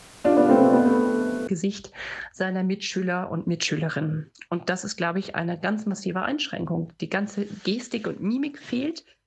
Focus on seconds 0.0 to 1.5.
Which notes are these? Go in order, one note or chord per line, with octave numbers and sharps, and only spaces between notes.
D4 F4
B3 D4
A3 C4
A3
B3
A3